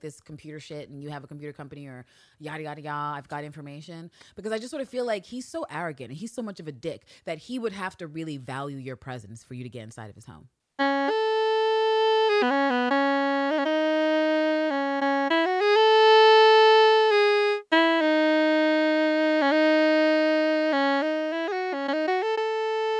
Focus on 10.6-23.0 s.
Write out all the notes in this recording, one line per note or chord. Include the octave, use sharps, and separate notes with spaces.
C#4
A4
G#4
B3
C#4
B3
C#4
D#4
C#4
D#4
C#4
C#4
E4
F#4
G#4
A4
G#4
E4
D#4
C#4
D#4
C#4
D#4
E4
G#4
F#4
C#4
C#4
D#4
F#4
A4
A4